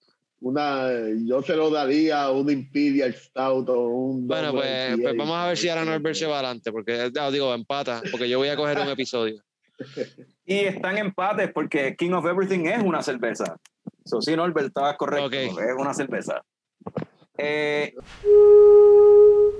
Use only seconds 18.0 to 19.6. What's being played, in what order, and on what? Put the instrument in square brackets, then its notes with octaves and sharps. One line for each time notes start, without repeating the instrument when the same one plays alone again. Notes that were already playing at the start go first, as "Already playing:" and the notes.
[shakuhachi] G#4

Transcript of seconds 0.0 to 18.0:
una, yo se lo daría a un Imperial Stout o un. Bueno, pues, pues vamos a ver si ahora Norbert se va adelante, porque ya digo, empata, porque yo voy a coger un episodio. Y están empates porque King of Everything es una cerveza. So, sí, Norbert, estabas correcto. Ok. Es una cerveza. Eh.